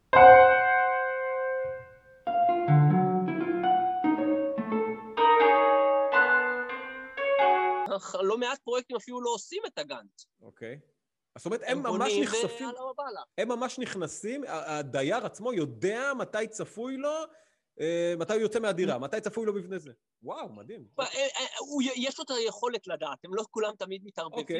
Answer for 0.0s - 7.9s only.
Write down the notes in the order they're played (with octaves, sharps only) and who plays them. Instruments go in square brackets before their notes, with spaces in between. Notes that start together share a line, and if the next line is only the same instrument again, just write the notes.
[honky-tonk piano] C5 F#5
[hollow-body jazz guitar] F5
F4
D3
F#3
E4
F4
F#5
D#4
C#5
A3
A4
[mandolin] D#4 A#4 B5 D#6
D#4 G#4 C#5
B3 A5 C6 F#6
C4
C#5
F#4 G#4